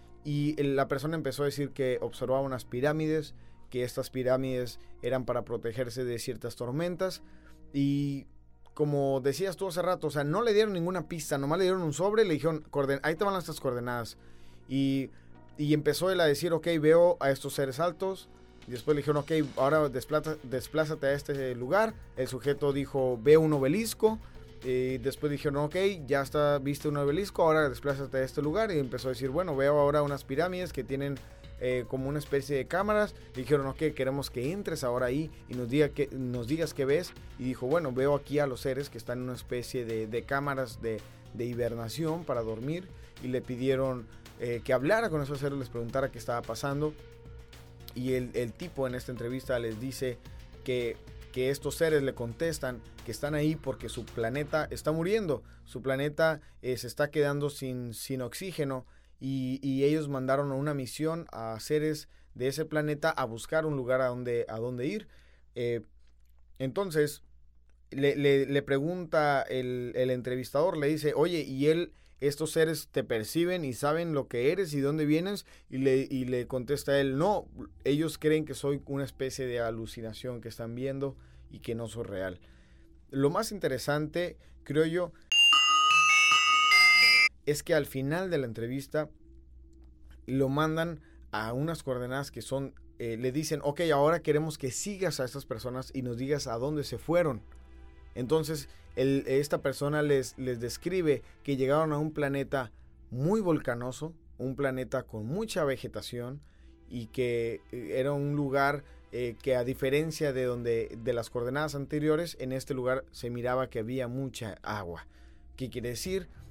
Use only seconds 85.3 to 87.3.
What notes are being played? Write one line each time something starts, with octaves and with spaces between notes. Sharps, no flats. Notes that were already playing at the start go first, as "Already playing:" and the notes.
F7
D#6
E7
C#7
D#6
C7
D7